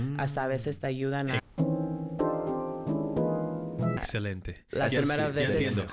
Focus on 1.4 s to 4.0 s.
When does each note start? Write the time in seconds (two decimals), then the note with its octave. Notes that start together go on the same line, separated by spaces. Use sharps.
1.58 D#3 E3 C4 C#4
2.19 D4 D#4 F4 G4 A4 C5
2.47 C4 G4
2.87 D#3 G#3 C#4 D4 E4
3.16 E3 A#3 D#4 F4 G#4 B4
3.79 B2 E3 F3 G#3 E5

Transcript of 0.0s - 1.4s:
Hasta a veces te ayudan a...